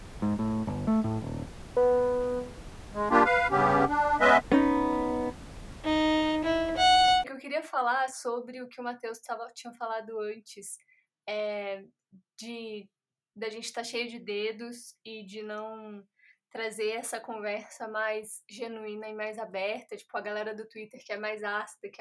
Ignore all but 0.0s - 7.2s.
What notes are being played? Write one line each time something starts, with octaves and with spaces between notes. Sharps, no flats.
G#2
A2
G1
A3
A2
D#1
B3
G#3
G3 A#3 D4 F4 G4
B4 F5
G2 C#3 B3 C#4 G4
D4
G#3 B3 C#4 B4 D#5 E5
B3 C#4 D#4
D#4
E4
F#5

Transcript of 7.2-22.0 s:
que eu queria falar sobre o que o Matheus tinha falado antes. É, de da gente estar tá cheio de dedos e de não trazer essa conversa mais genuína e mais aberta, tipo a galera do Twitter que é mais ácida, que